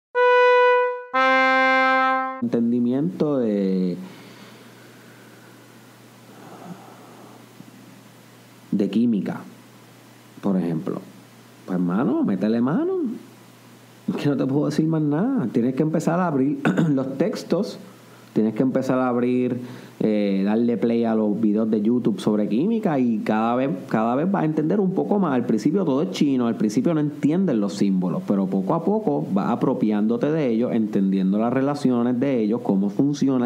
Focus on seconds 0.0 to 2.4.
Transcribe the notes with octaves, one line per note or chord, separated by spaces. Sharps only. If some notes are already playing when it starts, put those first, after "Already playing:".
B4
C4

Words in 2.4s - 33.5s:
entendimiento de de química, por ejemplo. Pues hermano, métele mano. Que no te puedo decir más nada. Tienes que empezar a abrir los textos. Tienes que empezar a abrir, eh, darle play a los videos de YouTube sobre química y cada vez, cada vez vas a entender un poco más. Al principio todo es chino, al principio no entiendes los símbolos, pero poco a poco vas apropiándote de ellos, entendiendo las relaciones de ellos, cómo funciona